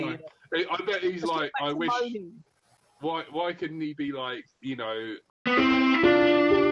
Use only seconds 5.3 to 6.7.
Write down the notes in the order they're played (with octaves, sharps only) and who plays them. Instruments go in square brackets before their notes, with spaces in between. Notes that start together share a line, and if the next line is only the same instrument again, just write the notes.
[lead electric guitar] B3
[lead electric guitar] C4 [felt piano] E4
[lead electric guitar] E4
[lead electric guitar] D4 [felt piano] F4
[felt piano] G4